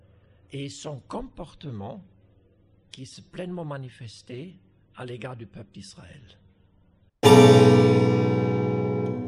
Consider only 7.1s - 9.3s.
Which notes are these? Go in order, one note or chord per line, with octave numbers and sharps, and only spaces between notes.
B1 G#2 C#3 A5 A#5 D6